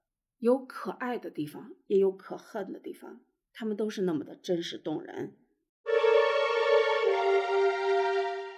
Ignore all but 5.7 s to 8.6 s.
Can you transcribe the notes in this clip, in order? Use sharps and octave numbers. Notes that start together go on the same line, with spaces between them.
A4 A#4 C#5 D5 A5 C#6
G4 F5 A#5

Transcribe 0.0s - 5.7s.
有可爱的地方，也有可恨的地方。他们都是那么的真实动人，